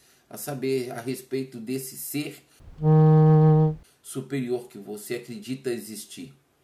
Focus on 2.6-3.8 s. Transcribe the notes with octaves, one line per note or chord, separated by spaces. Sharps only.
D#3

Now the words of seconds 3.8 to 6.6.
superior que você acredita existir.